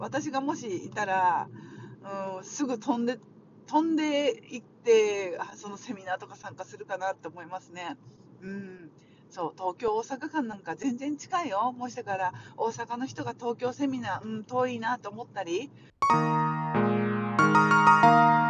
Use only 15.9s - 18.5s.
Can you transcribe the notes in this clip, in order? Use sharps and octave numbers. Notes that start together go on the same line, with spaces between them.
C#6
D#3 A#3 A#5 D#6
A#2 G#3
D#3 G#3 C#6 F6
A#5 D#6
C#6 F6
A#5 D#6
D#3 A#3 F5 A#5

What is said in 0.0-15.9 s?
私がもしいたら、うん、すぐ飛んで飛んでいってそのセミナーとか参加するかなって思いますね。うん。そう東京大阪間なんか全然近いよ。もしかから大阪の人が東京セミナー、うん、遠いなと思ったり、